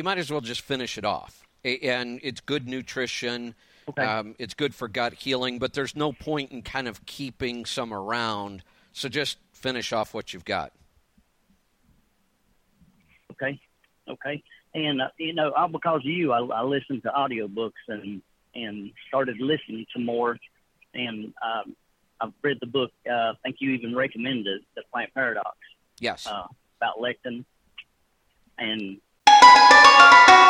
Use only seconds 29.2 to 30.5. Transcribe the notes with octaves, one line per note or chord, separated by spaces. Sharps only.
G#5
B5
G#5
D5
C#5
F5
B5
F#4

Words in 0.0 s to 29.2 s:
might as well just finish it off. And it's good nutrition. Okay. Um, it's good for gut healing, but there's no point in kind of keeping some around. So just finish off what you've got. Okay. Okay. And, uh, you know, all because of you, I, I listened to audiobooks and, and started listening to more. And um, I've read the book. Uh, I think you even recommended the Plant Paradox. Yes. Uh, about lectin. And